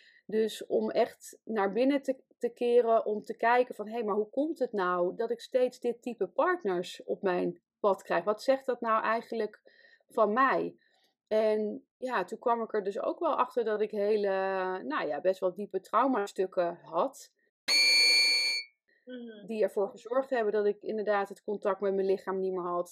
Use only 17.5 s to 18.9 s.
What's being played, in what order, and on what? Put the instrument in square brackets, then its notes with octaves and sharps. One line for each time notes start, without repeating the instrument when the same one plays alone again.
[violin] C#7 D7